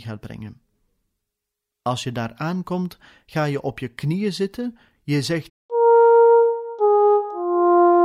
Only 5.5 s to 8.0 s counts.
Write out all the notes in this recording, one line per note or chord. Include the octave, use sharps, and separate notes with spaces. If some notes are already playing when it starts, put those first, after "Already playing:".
A#4
G#4
F4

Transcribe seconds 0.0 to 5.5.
gaat brengen. Als je daar aankomt, ga je op je knieën zitten je zegt